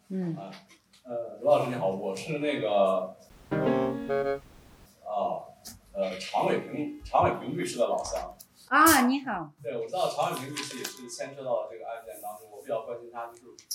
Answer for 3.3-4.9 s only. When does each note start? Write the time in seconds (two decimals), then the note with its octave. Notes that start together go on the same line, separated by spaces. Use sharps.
3.51 C3 D#3 G3
3.66 A#3 C#4
4.09 C#3
4.23 C#3